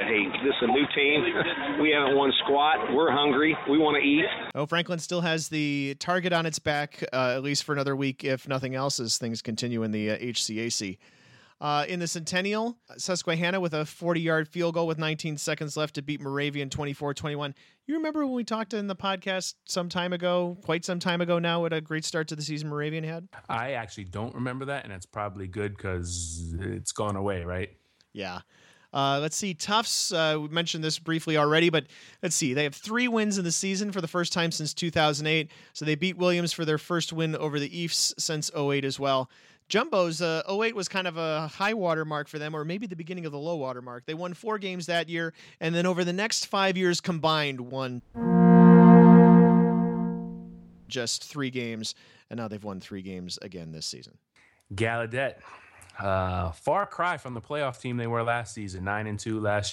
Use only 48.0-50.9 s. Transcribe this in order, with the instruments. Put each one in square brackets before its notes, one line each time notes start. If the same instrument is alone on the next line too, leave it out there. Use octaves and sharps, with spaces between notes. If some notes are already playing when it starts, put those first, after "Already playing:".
[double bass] F3 A#3